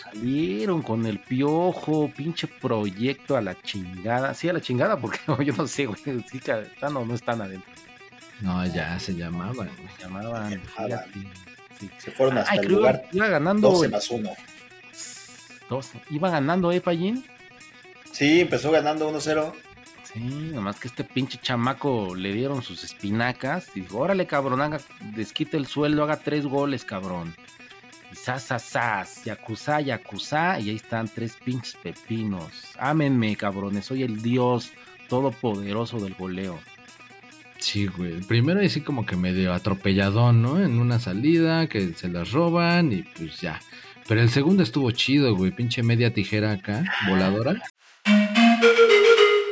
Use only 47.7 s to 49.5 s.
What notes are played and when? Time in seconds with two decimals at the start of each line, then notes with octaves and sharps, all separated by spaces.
48.06 G#3
48.35 A#3
48.62 A#4
48.76 A#4
48.89 G#4
49.04 A#4
49.17 G#4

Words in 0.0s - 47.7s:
salieron con el piojo, pinche proyecto a la chingada. Sí, a la chingada, porque yo no sé, güey, si están o no están adentro. No, ya se llamaban, güey. Llamaban, Llamaban. Sí. Se fueron hasta Ay, el lugar iba ganando 12 más 1. dos. Iba ganando, ¿eh, Pallín? Sí, empezó ganando 1-0. Sí, nomás que este pinche chamaco le dieron sus espinacas y dijo, órale cabrón, haga, desquite el sueldo, haga tres goles, cabrón. Y sas, sas, sas, yakuza, yakuza, y ahí están tres pinches pepinos. Ámenme, cabrones, soy el dios todopoderoso del goleo. Sí, güey. Primero así como que medio atropelladón, ¿no? En una salida que se las roban y pues ya. Pero el segundo estuvo chido, güey. Pinche media tijera acá, voladora.